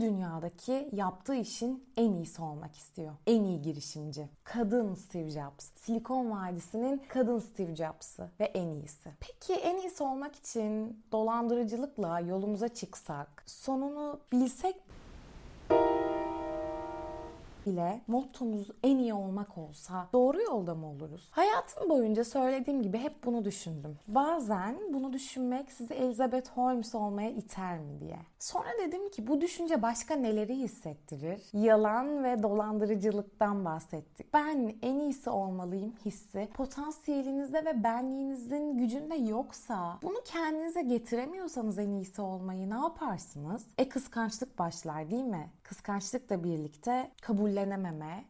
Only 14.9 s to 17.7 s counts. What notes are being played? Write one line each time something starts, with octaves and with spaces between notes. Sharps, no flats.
E4 F4 G4 A#4 D#5 A#5